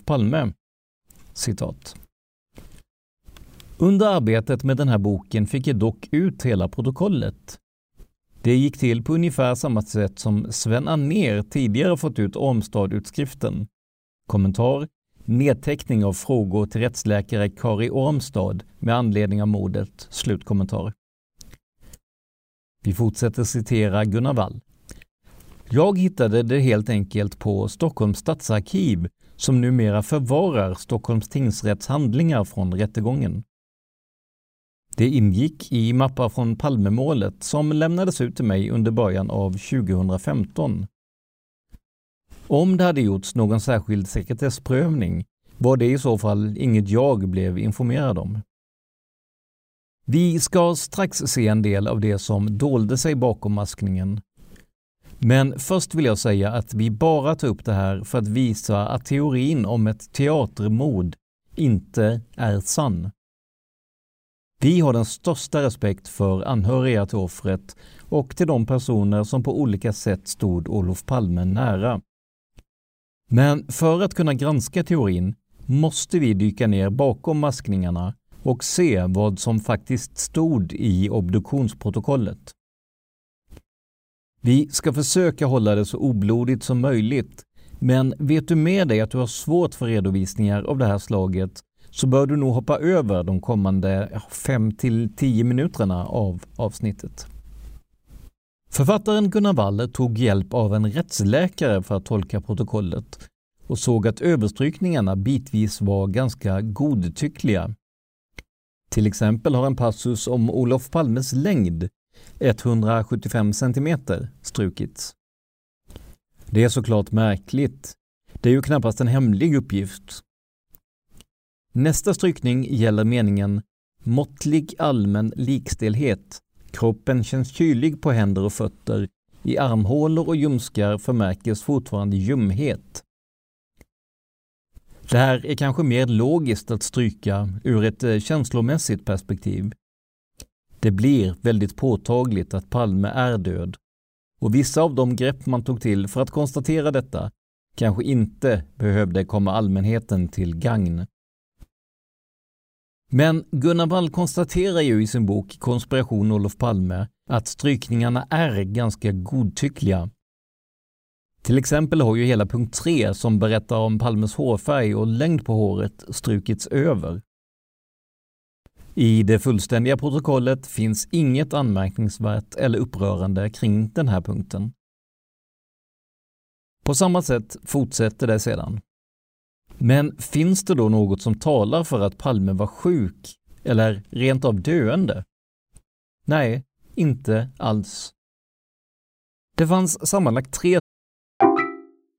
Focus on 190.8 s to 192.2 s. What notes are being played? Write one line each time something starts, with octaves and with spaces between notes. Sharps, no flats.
C#4 E4 F4 G4 F5 G5
D#6 E6 B6 D7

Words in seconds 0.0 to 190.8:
Palme. Citat. Under arbetet med den här boken fick jag dock ut hela protokollet. Det gick till på ungefär samma sätt som Sven Anér tidigare fått ut Ormstad-utskriften. Kommentar Nedteckning av frågor till rättsläkare Kari Ormstad med anledning av mordet. Slutkommentar. Vi fortsätter citera Gunnar Wall. Jag hittade det helt enkelt på Stockholms stadsarkiv som numera förvarar Stockholms tingsrätts handlingar från rättegången. Det ingick i mappar från Palmemålet som lämnades ut till mig under början av 2015. Om det hade gjorts någon särskild sekretessprövning var det i så fall inget jag blev informerad om. Vi ska strax se en del av det som dolde sig bakom maskningen. Men först vill jag säga att vi bara tar upp det här för att visa att teorin om ett teatermord inte är sann. Vi har den största respekt för anhöriga till offret och till de personer som på olika sätt stod Olof Palme nära. Men för att kunna granska teorin måste vi dyka ner bakom maskningarna och se vad som faktiskt stod i obduktionsprotokollet. Vi ska försöka hålla det så oblodigt som möjligt, men vet du med dig att du har svårt för redovisningar av det här slaget så bör du nog hoppa över de kommande 5 till 10 minuterna av avsnittet. Författaren Gunnar Waller tog hjälp av en rättsläkare för att tolka protokollet och såg att överstrykningarna bitvis var ganska godtyckliga. Till exempel har en passus om Olof Palmes längd, 175 cm, strukits. Det är såklart märkligt. Det är ju knappast en hemlig uppgift Nästa strykning gäller meningen måttlig allmän likstelhet. Kroppen känns kylig på händer och fötter. I armhålor och ljumskar förmärkes fortfarande ljumhet. Det här är kanske mer logiskt att stryka ur ett eh, känslomässigt perspektiv. Det blir väldigt påtagligt att Palme är död och vissa av de grepp man tog till för att konstatera detta kanske inte behövde komma allmänheten till gagn. Men Gunnar Wall konstaterar ju i sin bok Konspiration Olof Palme att strykningarna är ganska godtyckliga. Till exempel har ju hela punkt 3 som berättar om Palmes hårfärg och längd på håret strukits över. I det fullständiga protokollet finns inget anmärkningsvärt eller upprörande kring den här punkten. På samma sätt fortsätter det sedan. Men finns det då något som talar för att Palme var sjuk eller rent av döende? Nej, inte alls. Det fanns sammanlagt tre